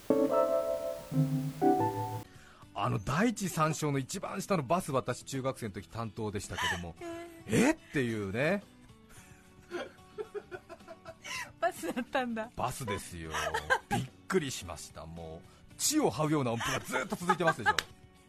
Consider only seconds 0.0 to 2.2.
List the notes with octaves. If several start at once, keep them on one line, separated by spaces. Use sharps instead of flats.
C4 C#4 D#4 A4 C#5 D5
C5 D5 E5 A#5 E6
D3 D#3 C4
C4 D4 E4 G4 F#5
A2 B4 A5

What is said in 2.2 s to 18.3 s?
あの第一三章の一番下のバス私中学生の時担当でしたけども。え？っていうね。バスだったんだ。バスですよ。びっくりしました。もう地を這うような音符がずっと続いてますでしょ。